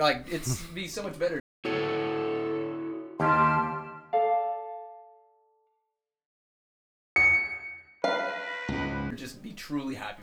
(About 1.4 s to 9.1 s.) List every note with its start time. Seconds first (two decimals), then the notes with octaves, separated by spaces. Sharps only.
1.65 E4 F#4 A4 C#5
3.20 D#2 G4 A5 C6 F6
4.13 A4 D5 F5
7.16 C#7
8.04 B4 F5
8.68 C#2 G#2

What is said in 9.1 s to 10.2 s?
to just be truly happy